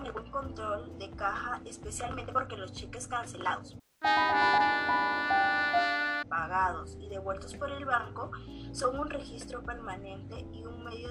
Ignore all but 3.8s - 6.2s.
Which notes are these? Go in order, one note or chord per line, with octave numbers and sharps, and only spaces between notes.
D#4 G#5
B5
D4 G#5
B5
G#5
D4
B5
G5
F5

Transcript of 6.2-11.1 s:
pagados y devueltos por el banco son un registro permanente y un medio